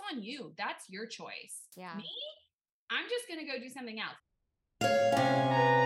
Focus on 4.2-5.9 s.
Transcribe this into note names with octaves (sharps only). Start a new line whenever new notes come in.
C#5 F5
C3 C#4 G#5
B4 A#5